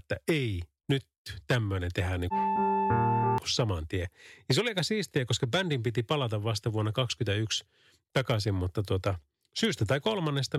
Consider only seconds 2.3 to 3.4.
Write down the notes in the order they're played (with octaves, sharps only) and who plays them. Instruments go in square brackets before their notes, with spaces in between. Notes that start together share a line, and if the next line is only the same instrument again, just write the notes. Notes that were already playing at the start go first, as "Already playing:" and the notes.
Already playing: [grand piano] G3 [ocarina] A5
[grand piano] G3
A#2
G4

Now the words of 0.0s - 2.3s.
että ei, nyt tämmöinen tehdään niin